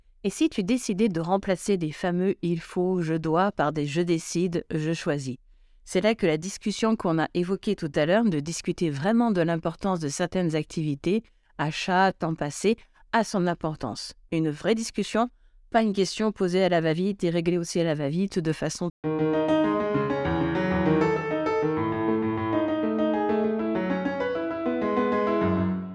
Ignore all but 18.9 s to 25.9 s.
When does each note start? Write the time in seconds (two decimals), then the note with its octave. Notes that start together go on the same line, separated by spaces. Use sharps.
19.04 D#3
19.19 D#3
19.33 D#4
19.48 D#4
19.64 G#3
19.80 G#3
19.94 C#3
20.10 C#4
20.25 E2
20.40 C#3
20.55 F#3
20.71 E2
20.86 D#3
21.01 A4
21.16 A4
21.31 D#4
21.46 A4
21.62 D#3
21.77 A2
21.92 A2
22.08 A3
22.22 A2
22.37 A2
22.53 D#4
22.68 D#4
22.83 A3
22.98 D#4
23.14 G#4
23.29 A3
23.44 A3
23.59 E4
23.75 F#3
23.90 C#4
24.05 C#4
24.20 B4
24.35 E4
24.51 E4
24.66 B3
24.81 G#3
24.97 B3
25.12 G#3
25.27 E4
25.41 F#2
25.57 F#2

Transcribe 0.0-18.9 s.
Et si tu décidais de remplacer les fameux il faut, je dois par des je décide, je choisis C'est là que la discussion qu'on a évoquée tout à l'heure, de discuter vraiment de l'importance de certaines activités, achat, temps passé, a son importance. Une vraie discussion, pas une question posée à la va-vite et réglée aussi à la va-vite de façon